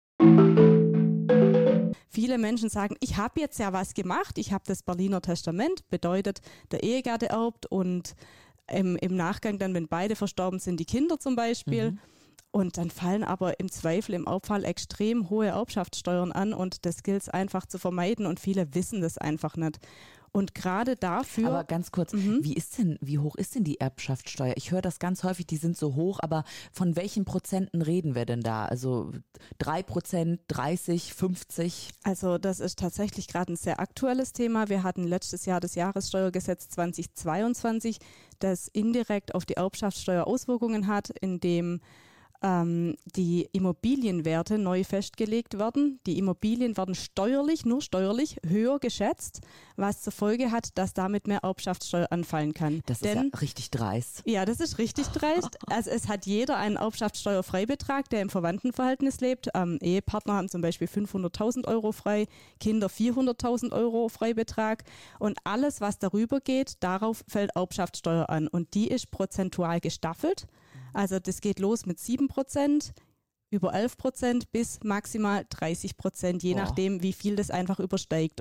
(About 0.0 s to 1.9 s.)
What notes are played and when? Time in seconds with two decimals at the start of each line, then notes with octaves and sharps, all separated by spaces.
0.20 E3 A3 D4 E4
0.38 G4
0.57 E3 A3 D4 A4
0.93 E3 A3 D4
1.29 E3 A3 D4 B4
1.42 G4
1.54 B4
1.66 F3 A3 D4 C5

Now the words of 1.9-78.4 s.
Viele Menschen sagen, ich habe jetzt ja was gemacht, ich habe das Berliner Testament, bedeutet, der Ehegatte erbt und im, im Nachgang dann, wenn beide verstorben sind, die Kinder zum Beispiel. Mhm. Und dann fallen aber im Zweifel, im Auffall extrem hohe Erbschaftssteuern an und das gilt es einfach zu vermeiden und viele wissen das einfach nicht. Und gerade dafür. Aber ganz kurz, mhm. wie ist denn, wie hoch ist denn die Erbschaftssteuer? Ich höre das ganz häufig, die sind so hoch, aber von welchen Prozenten reden wir denn da? Also drei Prozent, 30, 50? Also das ist tatsächlich gerade ein sehr aktuelles Thema. Wir hatten letztes Jahr das Jahressteuergesetz 2022, das indirekt auf die Erbschaftssteuer Auswirkungen hat, in dem ähm, die Immobilienwerte neu festgelegt werden. Die Immobilien werden steuerlich, nur steuerlich, höher geschätzt, was zur Folge hat, dass damit mehr Erbschaftssteuer anfallen kann. Das Denn, ist ja richtig dreist. Ja, das ist richtig dreist. Also es hat jeder einen Erbschaftssteuerfreibetrag, der im Verwandtenverhältnis lebt. Ähm, Ehepartner haben zum Beispiel 500.000 Euro frei, Kinder 400.000 Euro Freibetrag und alles, was darüber geht, darauf fällt Erbschaftssteuer an und die ist prozentual gestaffelt. Also das geht los mit 7 Prozent, über 11 Prozent bis maximal 30 Prozent, je Boah. nachdem, wie viel das einfach übersteigt.